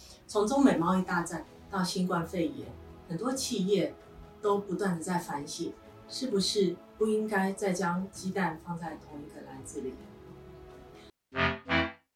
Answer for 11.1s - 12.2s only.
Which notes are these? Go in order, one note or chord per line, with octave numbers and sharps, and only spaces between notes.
F2 C3 F3 A3
F2 E3 A3 C4 E4